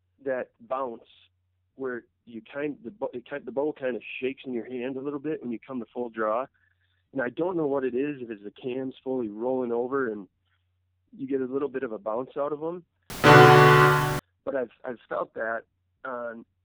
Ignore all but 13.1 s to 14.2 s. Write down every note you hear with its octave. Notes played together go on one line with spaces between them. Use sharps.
B2 D3 D4 F#4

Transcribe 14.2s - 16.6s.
but I've I've felt that on